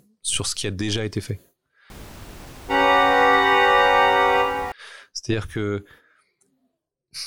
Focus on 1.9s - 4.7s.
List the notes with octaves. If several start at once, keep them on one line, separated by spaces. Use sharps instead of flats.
C#4 G4 B4 F#5 A#5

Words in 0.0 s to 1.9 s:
sur ce qui a déjà été fait.